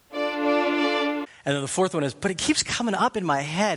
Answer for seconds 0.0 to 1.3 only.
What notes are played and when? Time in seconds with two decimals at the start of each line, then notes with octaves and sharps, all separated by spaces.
0.13 D4 F4 A4 D5
0.44 D5
0.75 D5